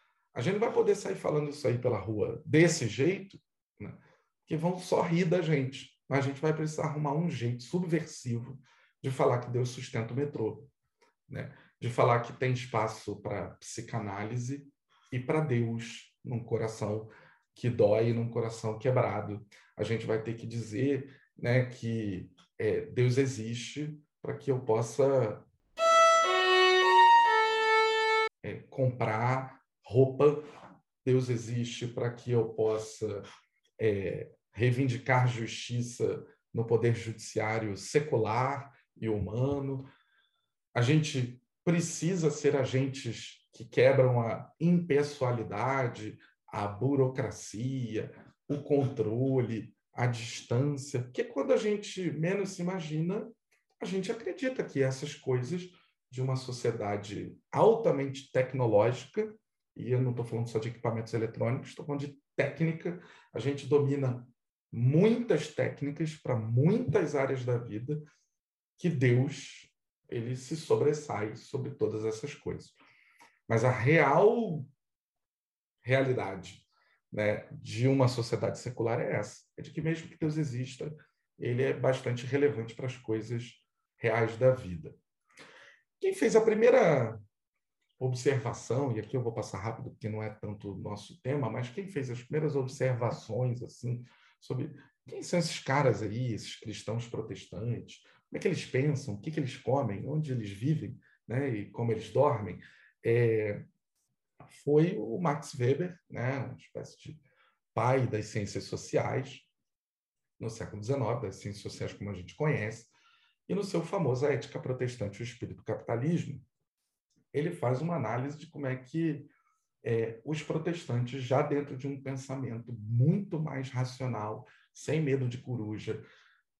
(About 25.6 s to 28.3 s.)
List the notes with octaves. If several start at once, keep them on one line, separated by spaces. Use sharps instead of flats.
E5
F#4
A#5
A4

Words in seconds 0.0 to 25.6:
a gente não vai poder sair falando isso aí pela rua desse jeito, né? que vão só rir da gente. Mas a gente vai precisar arrumar um jeito subversivo de falar que Deus sustenta o metrô, né? de falar que tem espaço para psicanálise e para Deus num coração que dói num coração quebrado. A gente vai ter que dizer né, que é, Deus existe para que eu possa